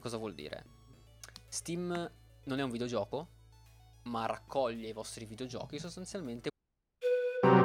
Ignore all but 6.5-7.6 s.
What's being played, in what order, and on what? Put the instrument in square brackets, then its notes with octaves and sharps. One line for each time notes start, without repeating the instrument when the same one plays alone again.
[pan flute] B4
[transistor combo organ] C3 F#3 G3 [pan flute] A#5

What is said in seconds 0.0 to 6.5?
cosa vuol dire? Steam non è un videogioco, ma raccoglie i vostri videogiochi. Sostanzialmente